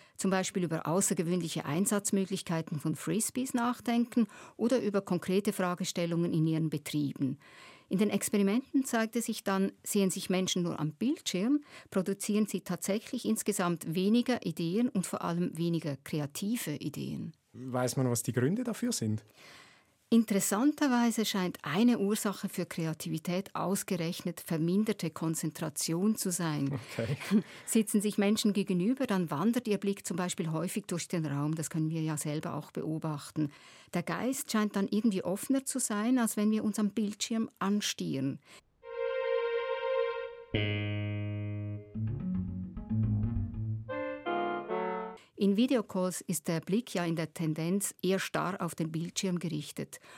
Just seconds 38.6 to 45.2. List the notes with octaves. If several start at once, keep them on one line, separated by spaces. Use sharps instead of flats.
A#4 C5
G#2
A2
C#2
F#3
F#2
F#2
E3
G#3
A2
G#1
A#2
G2
A2
D4 C5
D3 G#3 A#3 B3 D#4 F4
F#3 A3